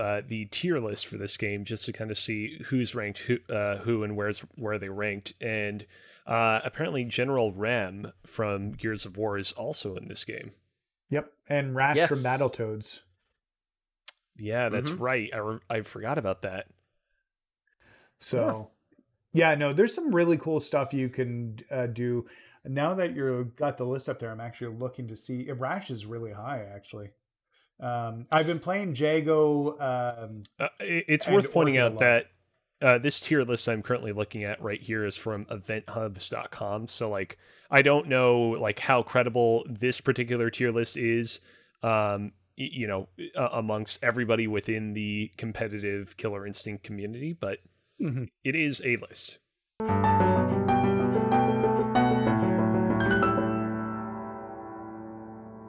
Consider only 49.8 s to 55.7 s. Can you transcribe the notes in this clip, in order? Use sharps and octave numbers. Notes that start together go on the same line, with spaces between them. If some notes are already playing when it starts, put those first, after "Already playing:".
Already playing: A3
G2
G2 A5
F#3
B2
G3
B2 G5
G3
B2
A3
B2 G5
A3
A3
A3
B2 F#5
A3
A2
F#3
A2
F#3
A2
G6
G3 F#6
A2 E6
A2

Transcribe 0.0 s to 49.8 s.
uh, the tier list for this game just to kind of see who's ranked who uh, who and where's where they ranked and uh, apparently General Ram from Gears of War is also in this game. Yep, and Rash Yes. from Battletoads. Yeah, that's Mhm. right. I, re- I forgot about that. So, yeah, no, there's some really cool stuff you can uh, do. Now that you've got the list up there, I'm actually looking to see. Rash is really high, actually. Um, I've been playing Jago. Um, Uh, it's worth pointing Orchid out that uh, this tier list I'm currently looking at right here is from eventhubs.com. So like I don't know like how credible this particular tier list is um you know uh, amongst everybody within the competitive killer instinct community, but Mhm. it is a list.